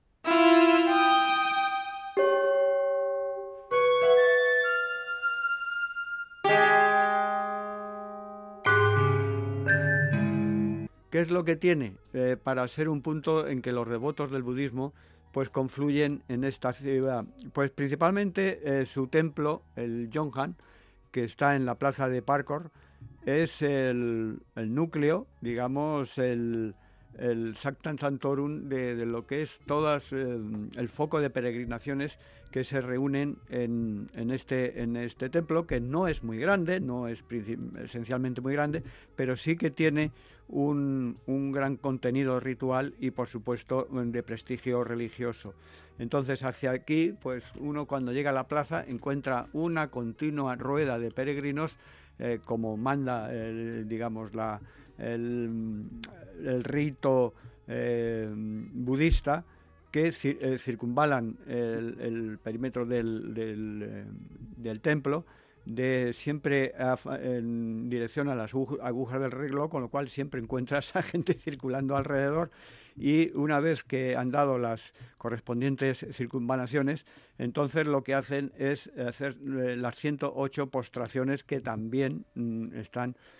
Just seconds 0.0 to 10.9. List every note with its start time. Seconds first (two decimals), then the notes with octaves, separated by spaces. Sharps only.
0.25 E4 F4
0.88 G5 D#6
2.17 G4 C#5
3.71 B4 C#5 C#6
4.01 C#5 E5 F#5
4.17 A6
4.64 F6
6.44 G#3 G4
8.66 G#2 G4 C6 D6 F#6
8.97 C#3 G4
9.66 D3 G6 A6
10.13 G#3 E4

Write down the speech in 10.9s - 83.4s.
¿Qué es lo que tiene eh, para ser un punto en que los devotos del budismo pues confluyen en esta ciudad? Pues principalmente eh, su templo, el Yonghan, que está en la plaza de Parkor, es el núcleo, digamos, el, el Sactan Santorum de, lo que es todas eh, el foco de peregrinaciones que se reúnen en, este, en este templo, que no es muy grande, no es esencialmente muy grande, pero sí que tiene un, un gran contenido ritual y por supuesto de prestigio religioso. Entonces hacia aquí, pues uno cuando llega a la plaza encuentra una continua rueda de peregrinos eh, como manda, digamos, la, el, rito eh, budista que eh, circunvalan el, perímetro del, del templo de siempre en dirección a las agujas del reloj, con lo cual siempre encuentras a gente circulando alrededor y una vez que han dado las correspondientes circunvalaciones, entonces lo que hacen es hacer eh, las 108 postraciones que también mm, están